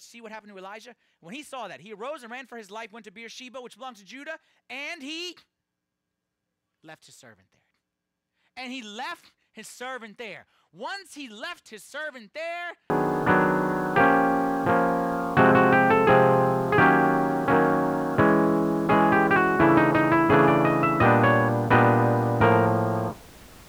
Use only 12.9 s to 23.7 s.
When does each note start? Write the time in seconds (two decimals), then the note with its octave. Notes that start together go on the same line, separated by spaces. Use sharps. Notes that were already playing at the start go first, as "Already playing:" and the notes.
Already playing: D#3 F#3 B3 D4 G#4
13.26 D#3 F#3 B3 D4
13.96 F3 A#3 C#4 G4
14.66 F3 A#3 C#4
15.37 C3 F3 G#3 C4 F#4
15.55 F#4
15.72 G4
15.90 A4
16.07 C3 F3 G#3 C4 G#4
16.72 G#4
16.78 D#3 F#3 A#3 C#4 G4
17.48 D#3 F#3 A#3 C#4
18.18 E3 G#3 C#4
18.89 E3 G#3 C#4 G#4
19.12 G4
19.31 G4
19.36 F#4
19.59 C#3 E3 A3 D4 E4
19.77 D#4
19.95 D#4
20.12 E4
20.29 C#3 E3 A3 D4 G#4
20.48 D5
20.65 D#5
20.83 E5
21.00 A#2 G3 B3 D4 D#5
21.24 C#5
21.70 A#2 G3 B3 D4 D#5
22.40 A2 F3 A#3 A#4